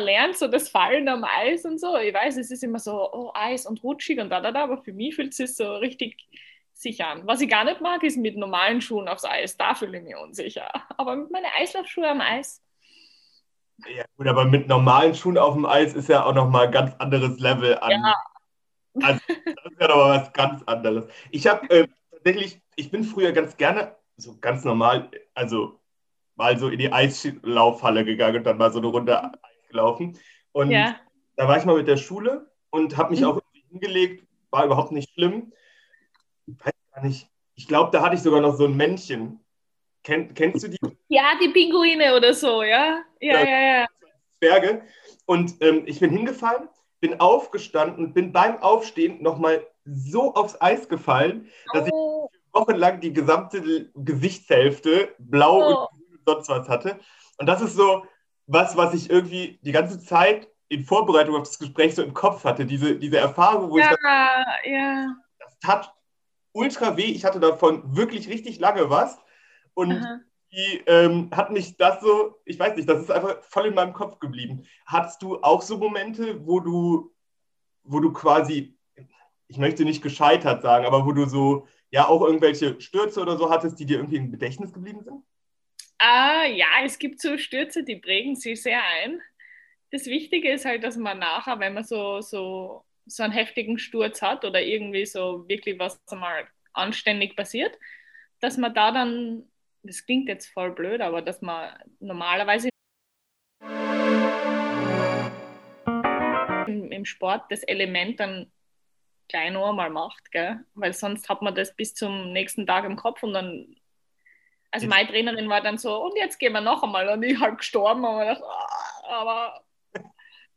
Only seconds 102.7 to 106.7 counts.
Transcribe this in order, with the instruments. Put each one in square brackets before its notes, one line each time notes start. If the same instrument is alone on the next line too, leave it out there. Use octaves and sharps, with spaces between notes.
[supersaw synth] A3 D4 C5 C#5
D4
B2 F#3 G#3 C#5 D7
[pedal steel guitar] A#3
C#4 F#4 G#4 A#4 D5
B3 D#4 F#4 B4
A#4 C5 D5 E5
F#3 D#4 A#4 D5 F5